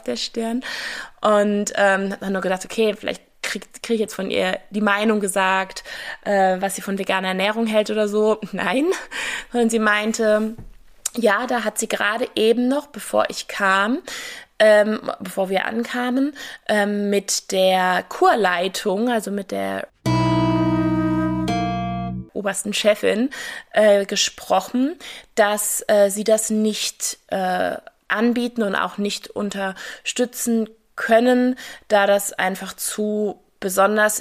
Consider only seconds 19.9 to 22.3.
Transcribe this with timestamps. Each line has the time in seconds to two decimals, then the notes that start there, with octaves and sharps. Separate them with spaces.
20.06 B1 D#4 E4
21.48 A#3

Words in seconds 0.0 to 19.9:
der Stirn. Und ähm, habe dann nur gedacht, okay, vielleicht kriege krieg ich jetzt von ihr die Meinung gesagt, äh, was sie von veganer Ernährung hält oder so. Nein, sondern sie meinte, ja, da hat sie gerade eben noch, bevor ich kam, ähm, bevor wir ankamen, ähm, mit der Kurleitung, also mit der